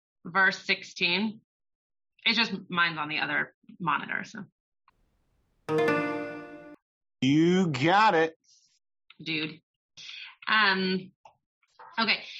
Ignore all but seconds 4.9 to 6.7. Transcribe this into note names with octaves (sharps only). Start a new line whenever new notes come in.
D#3
F4
D4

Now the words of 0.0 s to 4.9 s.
verse 16? It's just mine's on the other monitor, so